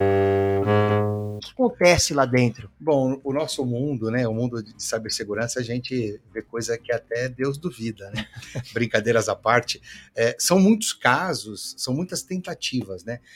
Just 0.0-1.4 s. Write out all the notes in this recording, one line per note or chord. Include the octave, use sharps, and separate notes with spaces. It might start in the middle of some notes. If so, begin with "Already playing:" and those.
Already playing: G2
G#2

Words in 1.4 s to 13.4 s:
que acontece lá dentro? Bom, o nosso mundo, né, o mundo de cibersegurança, a gente vê coisa que até Deus duvida, né, brincadeiras à parte, é, são muitos casos, são muitas tentativas, né,